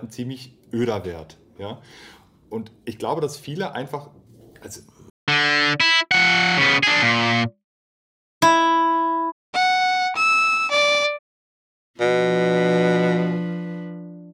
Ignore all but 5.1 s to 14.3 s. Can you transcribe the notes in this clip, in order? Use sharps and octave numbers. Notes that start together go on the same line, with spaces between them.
D3
E4
F3 F#5
C#3 B3
D4 G#4
A#2
E4
F#5
E6
D5
B2 F3 D4 B4